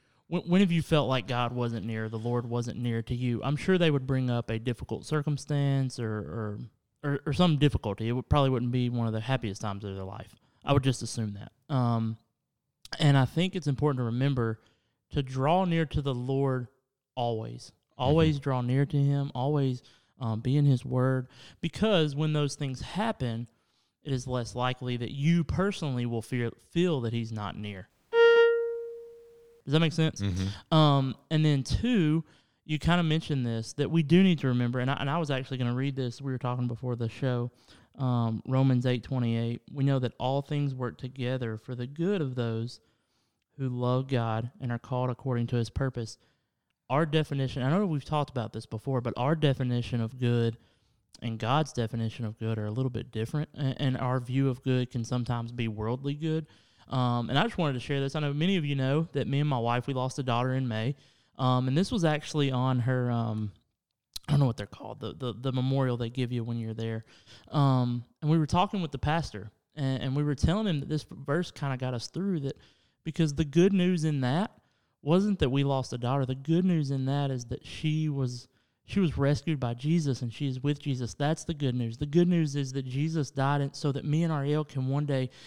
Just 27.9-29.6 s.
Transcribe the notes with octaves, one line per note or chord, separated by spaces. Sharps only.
A#4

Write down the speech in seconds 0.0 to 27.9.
When, when have you felt like God wasn't near, the Lord wasn't near to you? I'm sure they would bring up a difficult circumstance or, or or, or some difficulty. It would, probably wouldn't be one of the happiest times of their life. I would just assume that. Um, And I think it's important to remember to draw near to the Lord always. Always draw near to Him, always um, be in His Word, because when those things happen, it is less likely that you personally will feel, feel that He's not near.